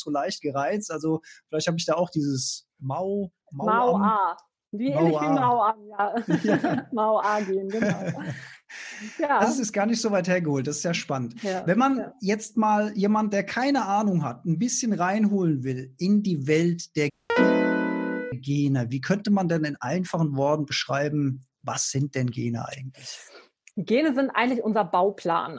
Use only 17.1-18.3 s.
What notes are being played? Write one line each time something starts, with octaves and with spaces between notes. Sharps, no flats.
A#4
F#3 A3 C4 D#4 B4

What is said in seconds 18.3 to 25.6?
Gene, wie könnte man denn in einfachen Worten beschreiben, was sind denn Gene eigentlich? Gene sind eigentlich unser Bauplan.